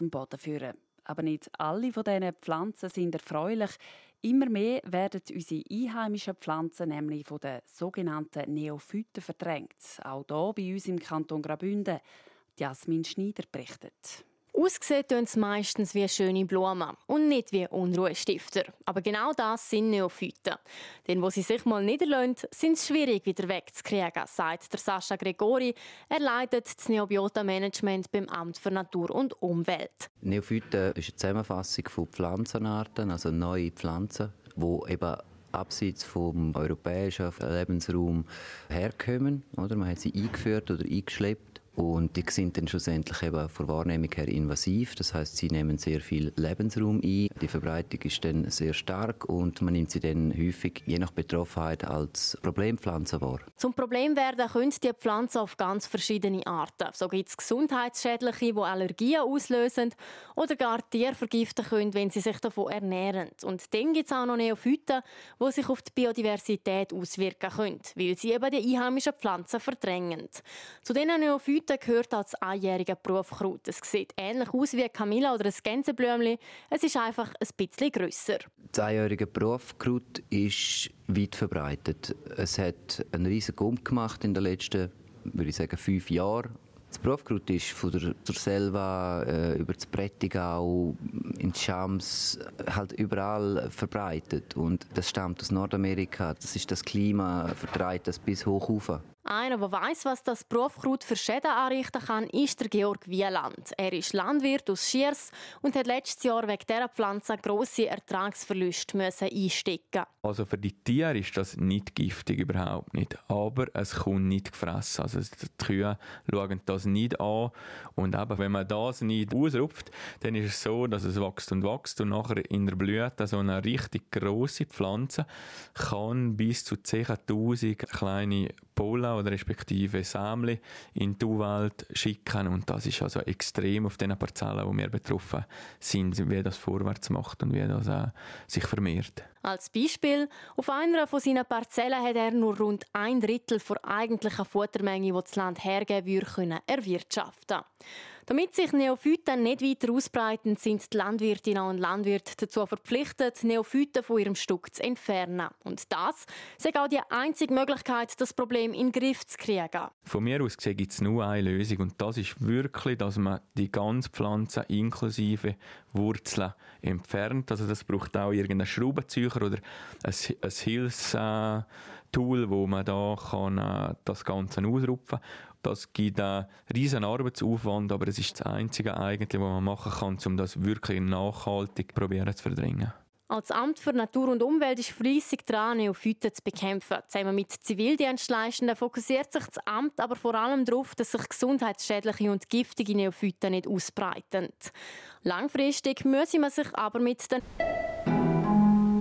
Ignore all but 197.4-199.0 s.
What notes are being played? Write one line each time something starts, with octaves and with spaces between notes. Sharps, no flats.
E5
E3 G3 B3 F#4 G4
G#3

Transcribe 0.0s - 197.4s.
dem Boden führen. Aber nicht alle von diesen Pflanzen sind erfreulich. Immer mehr werden unsere einheimischen Pflanzen nämlich von den sogenannten Neophyten verdrängt. Auch hier bei uns im Kanton Graubünden. Jasmin Schneider berichtet. Ausgesehen tun sie meistens wie schöne Blumen und nicht wie Unruhestifter. Aber genau das sind Neophyten. Denn wo sie sich mal niederlassen, sind es schwierig wieder wegzukriegen, sagt der Sascha Gregori. Er leitet das Neobiota-Management beim Amt für Natur und Umwelt. Neophyten ist eine Zusammenfassung von Pflanzenarten, also neue Pflanzen, die eben abseits vom europäischen Lebensraum herkommen. Oder? Man hat sie eingeführt oder eingeschleppt Und die sind dann schlussendlich eben von Wahrnehmung her invasiv. Das heißt, sie nehmen sehr viel Lebensraum ein. Die Verbreitung ist dann sehr stark und man nimmt sie dann häufig, je nach Betroffenheit, als Problempflanze wahr. Zum Problem werden können die Pflanzen auf ganz verschiedene Arten. So gibt es gesundheitsschädliche, die Allergien auslösen oder gar Tiere vergiften können, wenn sie sich davon ernähren. Und dann gibt es auch noch Neophyten, die sich auf die Biodiversität auswirken können, weil sie eben die einheimischen Pflanzen verdrängen. Zu diesen Neophyten gehört als einjähriger Berufkraut. Es sieht ähnlich aus wie Camilla oder ein Gänseblümchen. Es ist einfach ein bisschen grösser. Das einjährige Berufkraut ist weit verbreitet. Es hat einen riesigen Gump gemacht in den letzten, würde ich sagen, fünf Jahren. Das Berufkraut ist von der, der Selva äh, über das Prättigau in Schams halt überall verbreitet und das stammt aus Nordamerika. Das ist das Klima vertreibt das bis hoch rauf. Einer, der weiss, was das Berufkraut für Schäden anrichten kann, ist der Georg Wieland. Er ist Landwirt aus Schiers und hat letztes Jahr wegen dieser Pflanze grosse Ertragsverluste müssen einstecken. Also für die Tiere ist das nicht giftig, überhaupt nicht. Aber es kommt nicht gefressen. Also die Kühe schauen das nicht an. Und eben, wenn man das nicht ausrupft, dann ist es so, dass es wächst und wächst und nachher in der Blüte so eine richtig grosse Pflanze kann bis zu 10.000 kleine Pollen oder respektive Sammle in die Umwelt schicken und das ist also extrem auf den Parzellen, wo wir betroffen sind, wie das vorwärts macht und wie das äh, sich vermehrt. Als Beispiel, auf einer von seinen Parzellen hat er nur rund ein Drittel der eigentlichen Futtermenge, die das Land hergeben würde, erwirtschaften damit sich Neophyten nicht weiter ausbreiten, sind die Landwirtinnen und Landwirte dazu verpflichtet, Neophyten von ihrem Stück zu entfernen. Und das ist auch die einzige Möglichkeit, das Problem in den Griff zu kriegen. Von mir aus gibt es nur eine Lösung und das ist wirklich, dass man die ganze Pflanze inklusive Wurzeln entfernt. Also das braucht auch irgendeinen Schraubenzieher oder ein, ein Hilfstool, wo man da kann, äh, das Ganze ausrupfen das gibt einen riesen Arbeitsaufwand, aber es ist das Einzige eigentlich, was man machen kann, um das wirklich nachhaltig probieren zu verdrängen. Als Amt für Natur und Umwelt ist fleissig dran, Neophyten zu bekämpfen. Zusammen mit Zivildienstleistenden fokussiert sich das Amt aber vor allem darauf, dass sich gesundheitsschädliche und giftige Neophyten nicht ausbreiten. Langfristig müsse man sich aber mit den